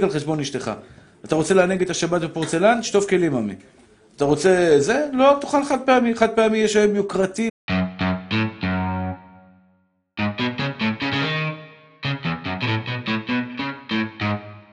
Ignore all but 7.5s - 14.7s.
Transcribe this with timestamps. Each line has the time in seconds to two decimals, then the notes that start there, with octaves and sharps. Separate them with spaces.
7.70 F#2
8.01 F#2
8.32 A2
8.63 F#2
10.19 G#2
10.39 B2
10.59 C#3
10.81 A2
11.02 C#3
11.13 C#3
11.22 D#3
12.05 C#3
12.25 E2
12.46 F#2
12.62 B2
12.67 A2
12.87 B2
13.08 A2
13.29 B2
13.59 C#3
13.91 A2
14.21 G#2